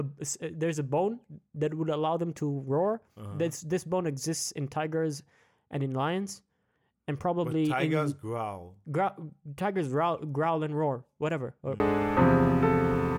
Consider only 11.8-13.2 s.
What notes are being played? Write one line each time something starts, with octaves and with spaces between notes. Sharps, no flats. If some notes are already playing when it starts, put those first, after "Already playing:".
Already playing: G#2 G#3 D4 G#4 A4
E2 C3 F3
A4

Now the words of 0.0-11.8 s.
uh, There's a bone that would allow them to roar. Uh-huh. This this bone exists in tigers and in lions, and But probably tigers in growl. tigers growl, growl and roar, whatever, or Hmm.